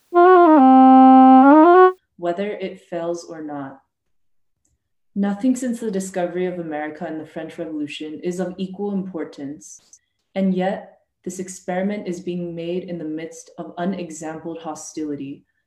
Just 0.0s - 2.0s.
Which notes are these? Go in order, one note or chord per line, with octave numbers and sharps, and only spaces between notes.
F4
F#4
F4
D#4
C4
C#4
D#4
F4
F#4